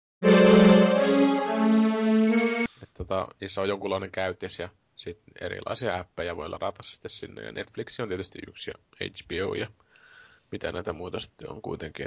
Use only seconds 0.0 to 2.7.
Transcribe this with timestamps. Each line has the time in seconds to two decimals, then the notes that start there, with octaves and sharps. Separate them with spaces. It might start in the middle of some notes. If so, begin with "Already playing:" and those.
0.21 F#3 G#3 A4 C5 D5
0.94 C#4 G#4
1.43 A3
2.24 A#3 C#7